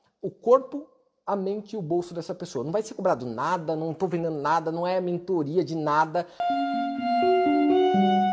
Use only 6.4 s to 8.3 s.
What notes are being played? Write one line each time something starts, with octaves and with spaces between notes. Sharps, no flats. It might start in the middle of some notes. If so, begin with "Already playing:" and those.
Already playing: F5
C#4
A#3
B3 F5
F#4
D4
F#4 F#5
G3